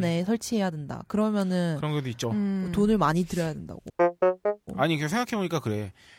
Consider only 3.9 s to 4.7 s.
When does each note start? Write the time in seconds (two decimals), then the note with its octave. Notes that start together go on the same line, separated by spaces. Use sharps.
3.99 F3
4.22 F#3
4.45 G#3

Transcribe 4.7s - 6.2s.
아니, 그 생각해보니까 그래.